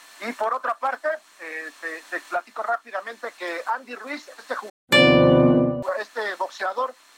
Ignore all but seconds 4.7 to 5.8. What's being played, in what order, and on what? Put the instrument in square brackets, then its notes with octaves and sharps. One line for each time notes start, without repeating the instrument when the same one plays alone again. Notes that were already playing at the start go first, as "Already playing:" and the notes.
[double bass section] D#2 C3 B3 [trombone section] D#3 F3 C4 [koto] D5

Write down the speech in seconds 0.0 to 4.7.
Y por otra parte, eh, te, platico rápidamente que Andy Ruiz, este,